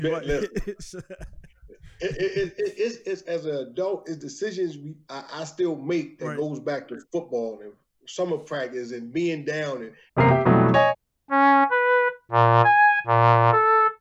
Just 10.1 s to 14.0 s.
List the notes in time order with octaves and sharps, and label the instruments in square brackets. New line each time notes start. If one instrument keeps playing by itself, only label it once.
[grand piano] E1 F#2 C3 A#3 A#4 C7
G4 E5 G5
F2 B2 E3 F#3 G3 A3
C#5 D#5 G#5
[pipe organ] C#4
B4
A#2
G#5
A#2
A4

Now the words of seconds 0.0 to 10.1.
Like, it's- uh, it, it, it, it's, it's as an adult, it's decisions we I, I still make that Right. goes back to football and summer practice and being down and